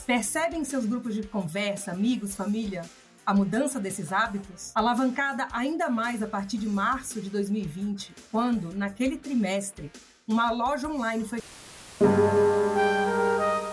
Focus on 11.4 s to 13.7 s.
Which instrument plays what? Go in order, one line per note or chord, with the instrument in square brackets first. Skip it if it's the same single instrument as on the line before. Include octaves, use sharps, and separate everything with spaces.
[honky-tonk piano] G2 G#3
[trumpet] G5
A#4
D#5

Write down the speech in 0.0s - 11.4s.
Percebem em seus grupos de conversa, amigos, família, a mudança desses hábitos, alavancada ainda mais a partir de março de 2020, quando, naquele trimestre, uma loja online foi